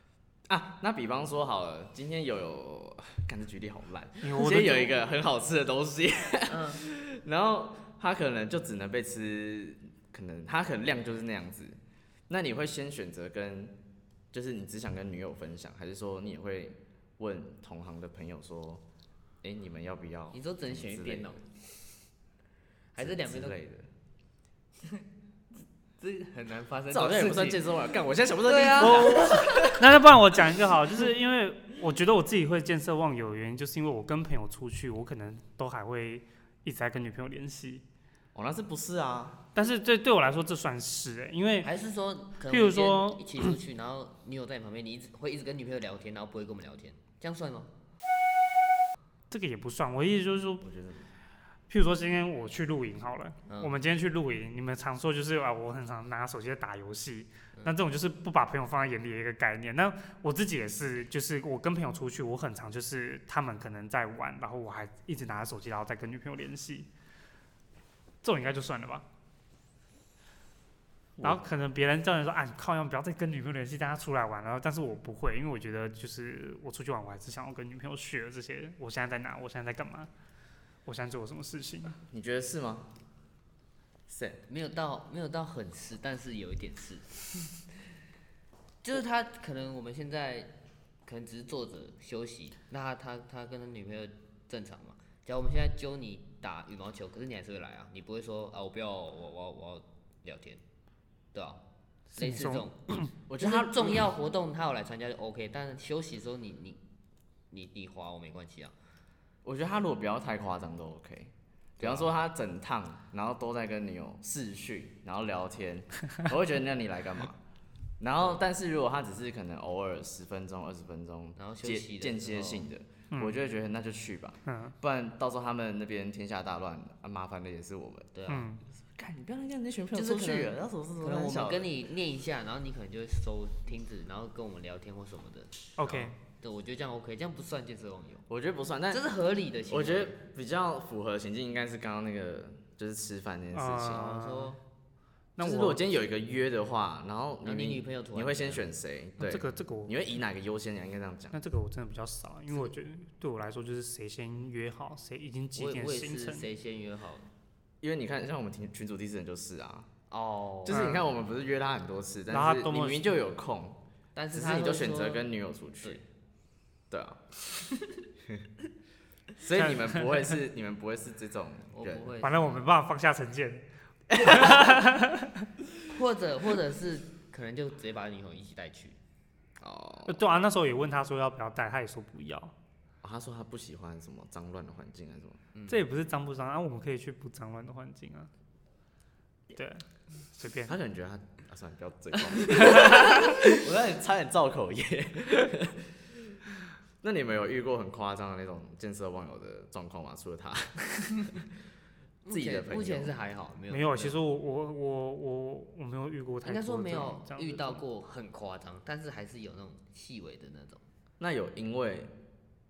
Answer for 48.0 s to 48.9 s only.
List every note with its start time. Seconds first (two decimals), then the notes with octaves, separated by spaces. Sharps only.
48.04 F#5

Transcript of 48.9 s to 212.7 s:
这个也不算。我的意思就是说，我觉得譬如说今天我去露营好了，嗯我们今天去露营，你们常说就是啊，我很常拿手机在打游戏，那这种就是不把朋友放在眼里的一个概念。那我自己也是，就是我跟朋友出去，我很常就是他们可能在玩，然后我还一直拿着手机，然后再跟女朋友联系，这种应该就算了吧。然后可能别人叫人说啊，你靠，要不要再跟女朋友联系，大家出来玩。然后，但是我不会，因为我觉得就是我出去玩，我还是想要跟女朋友 share 这些，我现在在哪，我现在在干嘛，我现在做什么事情。你觉得是吗？是，没有到没有到很是，但是有一点是，就是他可能我们现在可能只是坐着休息，那他他他跟他女朋友正常嘛？假如我们现在揪你打羽毛球，可是你还是会来啊，你不会说啊我不要我我我要聊天，对啊，类似这种，我觉得他重要活动他有来参加就 OK，但是休息的时候你你 你你滑我没关系啊，我觉得他如果不要太夸张都 OK。比方说他整趟，然后都在跟女友视讯，然后聊天，我会觉得那你来干嘛？然后，但是如果他只是可能偶尔十分钟、二十分钟，然后休间间歇性的，嗯我就会觉得那就去吧，嗯不然到时候他们那边天下大乱，啊，麻烦的也是我们。对啊。嗯，看你不要跟你的群朋友出去了，然后什么什么可能我们跟你念一下，然后你可能就会收听子，然后跟我们聊天或什么的。OK，对，我觉得这样 OK，这样不算见色网友，我觉得不算，但这是合理的行为。我觉得比较符合情境应该是刚刚那个就是吃饭那件事情。啊哦说，那就是如果我今天有一个约的话，然后你你女朋友突然你会先选谁？对，这个这个我你会以哪个优先？应该这样讲。那这个我真的比较少，因为我觉得对我来说就是谁先约好，谁已经几我也我也点行程。是谁先约好的因为你看，像我们群群主第四人就是啊，哦，就是你看我们不是约他很多次，然后他但是多么你明明就有空，但是他只是你就会说选择跟女友出去对。对啊。所以你们不会是你们不会是这种人不，会，反正我没办法放下成见。或者或者是可能就直接把女朋友一起带去，哦。对啊，那时候也问他说要不要带，他也说不要。哦他说他不喜欢什么脏乱的环境还是什么？嗯这也不是脏不脏啊，我们可以去不脏乱的环境啊。对，随便。他可能觉得他啊，算了，不要嘴炮。我差点差点造口业。那你们有遇过很夸张的那种见色忘友的状况吗？除了他，自己的朋友目前是还好，没有没有，其实我我我我我没有遇过太应该说没有这样的遇到状过很夸张，但是还是有那种细微的那种。那有因为